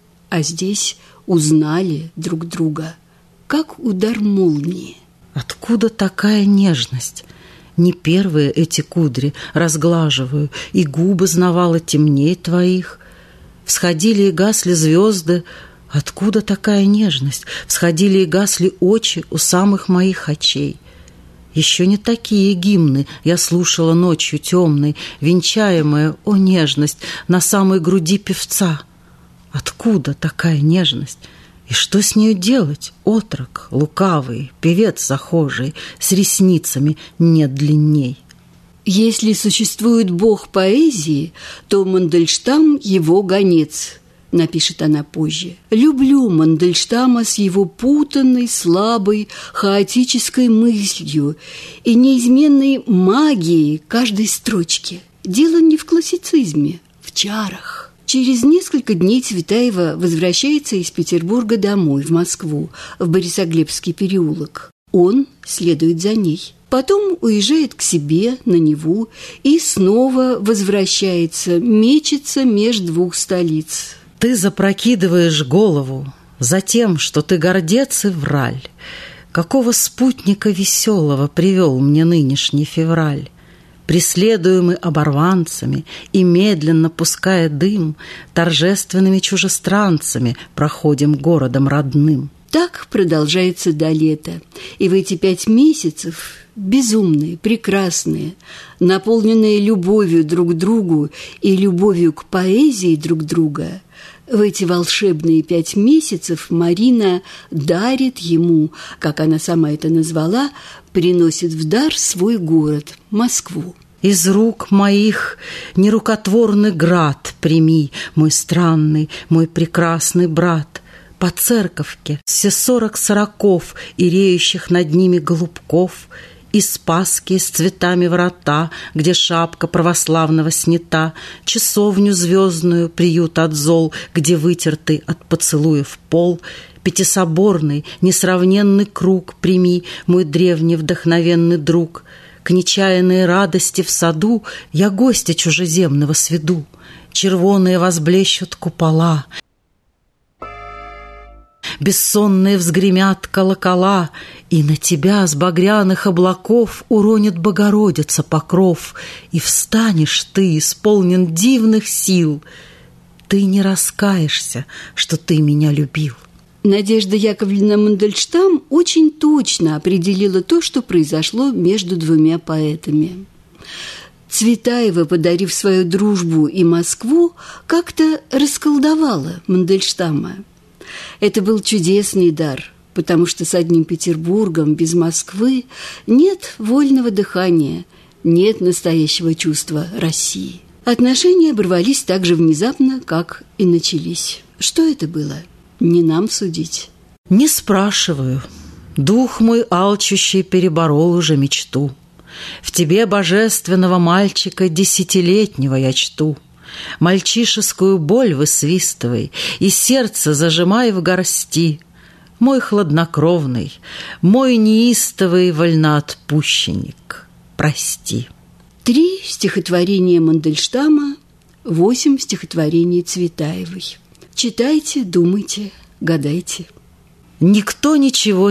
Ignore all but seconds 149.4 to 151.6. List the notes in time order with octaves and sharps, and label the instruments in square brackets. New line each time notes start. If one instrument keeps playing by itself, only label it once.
[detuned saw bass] G#1 [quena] G#4 [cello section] D5 F5 [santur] E6